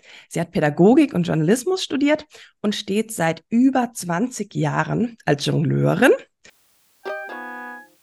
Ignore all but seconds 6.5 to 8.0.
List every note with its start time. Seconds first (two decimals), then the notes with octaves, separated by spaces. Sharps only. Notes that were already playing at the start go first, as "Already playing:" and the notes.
7.05 G4 C5 D#5 G5
7.29 D#3 F3 B3 G#5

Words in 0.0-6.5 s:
Sie hat Pädagogik und Journalismus studiert und steht seit über 20 Jahren als Jongleurin